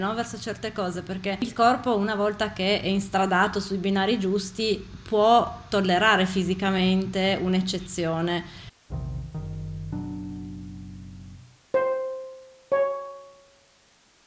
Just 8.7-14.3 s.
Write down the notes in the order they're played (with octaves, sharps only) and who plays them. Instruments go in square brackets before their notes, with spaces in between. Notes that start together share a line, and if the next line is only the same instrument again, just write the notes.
[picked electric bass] A#1 E2 C3 D#3
F#1 D#3
F#1 B2 F#3 D4
[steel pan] C5
C#5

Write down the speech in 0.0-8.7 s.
no? verso certe cose, perché il corpo una volta che è instradato sui binari giusti può tollerare fisicamente un'eccezione